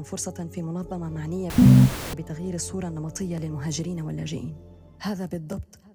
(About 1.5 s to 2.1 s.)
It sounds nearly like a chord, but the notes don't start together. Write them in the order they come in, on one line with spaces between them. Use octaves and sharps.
B3 G3 C3